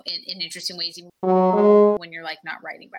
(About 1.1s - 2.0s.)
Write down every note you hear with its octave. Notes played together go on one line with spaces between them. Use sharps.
F#3
G#3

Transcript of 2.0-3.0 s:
when you're like not writing by